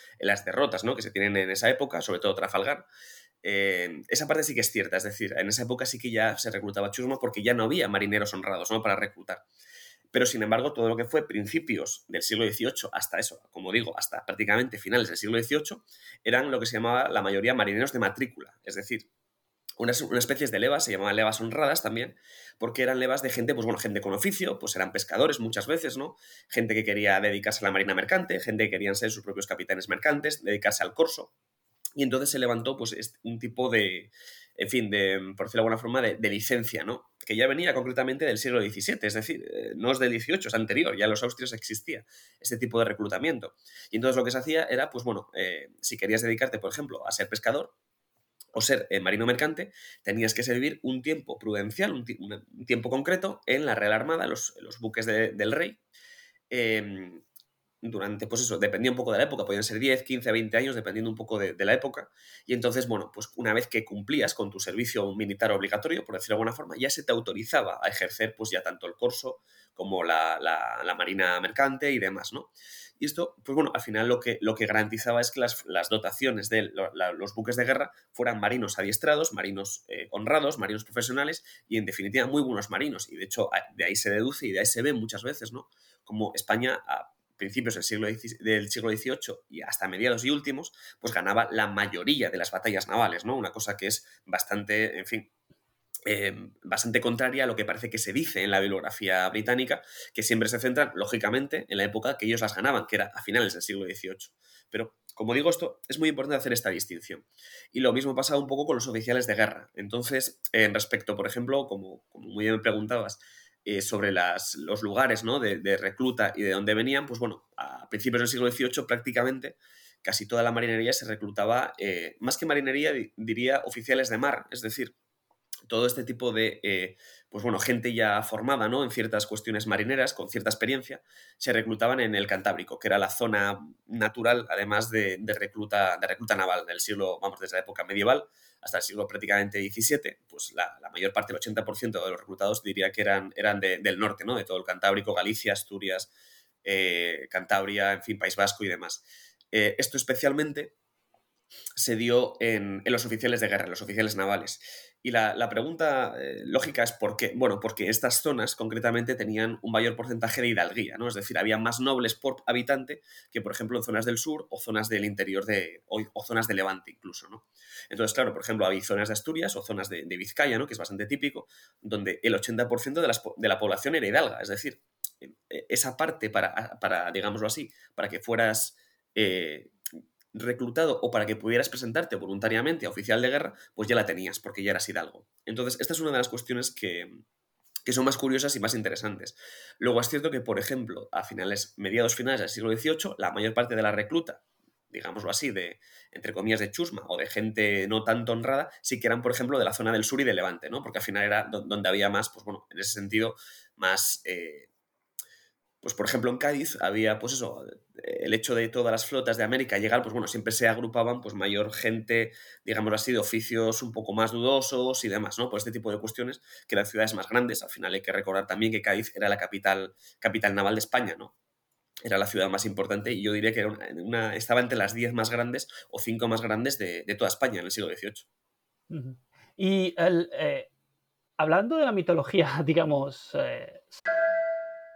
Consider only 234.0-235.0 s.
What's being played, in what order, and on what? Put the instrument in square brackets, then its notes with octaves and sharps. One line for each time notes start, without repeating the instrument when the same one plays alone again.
[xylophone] E5 F6 G6 G#6 B6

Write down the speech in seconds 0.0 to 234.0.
en las derrotas ¿no? que se tienen en esa época, sobre todo Trafalgar, eh, esa parte sí que es cierta, es decir, en esa época sí que ya se reclutaba chusma porque ya no había marineros honrados ¿no? para reclutar. Pero sin embargo, todo lo que fue principios del siglo XVIII hasta eso, como digo, hasta prácticamente finales del siglo XVIII, eran lo que se llamaba la mayoría marineros de matrícula, es decir, unas, especies de levas, se llamaban levas honradas también, porque eran levas de gente, pues bueno, gente con oficio, pues eran pescadores muchas veces, ¿no? Gente que quería dedicarse a la marina mercante, gente que querían ser sus propios capitanes mercantes, dedicarse al corso. Y entonces se levantó, pues, un tipo de, en fin, de, por decirlo de alguna forma, de, licencia, ¿no? Que ya venía concretamente del siglo XVII, es decir, eh, no es del XVIII, es anterior, ya en los austrios existía este tipo de reclutamiento. Y entonces lo que se hacía era, pues bueno, eh, si querías dedicarte, por ejemplo, a ser pescador, o ser eh, marino mercante, tenías que servir un tiempo prudencial, un, tiempo concreto en la Real Armada, los, buques del rey. Em, durante, pues eso, dependía un poco de la época, podían ser 10, 15, 20 años, dependiendo un poco de, la época. Y entonces, bueno, pues una vez que cumplías con tu servicio militar obligatorio, por decirlo de alguna forma, ya se te autorizaba a ejercer, pues ya tanto el corso como la, la marina mercante y demás, ¿no? Y esto, pues bueno, al final lo que, lo que garantizaba es que las, dotaciones de los buques de guerra fueran marinos adiestrados, marinos eh, honrados, marinos profesionales y en definitiva muy buenos marinos. Y de hecho de ahí se deduce y de ahí se ve muchas veces, ¿no? Como España a principios del siglo, del siglo XVIII y hasta mediados y últimos, pues ganaba la mayoría de las batallas navales, ¿no? Una cosa que es bastante, en fin, Em, bastante contraria a lo que parece que se dice en la bibliografía británica, que siempre se centran, lógicamente, en la época que ellos las ganaban, que era a finales del siglo XVIII. Pero, como digo, esto es muy importante hacer esta distinción. Y lo mismo pasa un poco con los oficiales de guerra. Entonces, en respecto, por ejemplo, como, muy bien me preguntabas, eh, sobre los lugares ¿no? de, recluta y de dónde venían, pues bueno, a principios del siglo XVIII prácticamente casi toda la marinería se reclutaba, eh, más que marinería, diría oficiales de mar, es decir, todo este tipo de, eh, pues bueno, gente ya formada, ¿no? En ciertas cuestiones marineras, con cierta experiencia, se reclutaban en el Cantábrico, que era la zona natural, además de, recluta, de recluta naval del siglo, vamos, desde la época medieval hasta el siglo prácticamente XVII, pues la, mayor parte, el 80% de los reclutados diría que eran, eran del norte, ¿no? De todo el Cantábrico, Galicia, Asturias, eh, Cantabria, en fin, País Vasco y demás. Eh, esto especialmente se dio en, en, los oficiales de guerra, en los oficiales navales. Y la, pregunta eh, lógica es por qué. Bueno, porque estas zonas concretamente tenían un mayor porcentaje de hidalguía, ¿no? Es decir, había más nobles por habitante que, por ejemplo, en zonas del sur o zonas del interior de. o, zonas de Levante incluso, ¿no? Entonces, claro, por ejemplo, hay zonas de Asturias o zonas de, Vizcaya, ¿no? Que es bastante típico, donde el 80% de, de la población era hidalga. Es decir, e, esa parte para, para digámoslo así, para que fueras. Eh, reclutado o para que pudieras presentarte voluntariamente a oficial de guerra, pues ya la tenías, porque ya eras hidalgo. Entonces, esta es una de las cuestiones que, son más curiosas y más interesantes. Luego es cierto que, por ejemplo, a finales, mediados finales del siglo XVIII, la mayor parte de la recluta, digámoslo así, de, entre comillas, de chusma o de gente no tanto honrada, sí que eran, por ejemplo, de la zona del sur y de Levante, ¿no? Porque al final era donde había más, pues bueno, en ese sentido, más... Eh, pues por ejemplo en Cádiz había, pues eso, el hecho de todas las flotas de América llegar, pues bueno, siempre se agrupaban pues mayor gente, digamos así, de oficios un poco más dudosos y demás, ¿no? Por este tipo de cuestiones que eran ciudades más grandes. Al final hay que recordar también que Cádiz era la capital, capital naval de España, ¿no? Era la ciudad más importante y yo diría que era una, estaba entre las 10 más grandes o 5 más grandes de, toda España en el siglo XVIII. Y el, eh, hablando de la mitología, digamos, eh,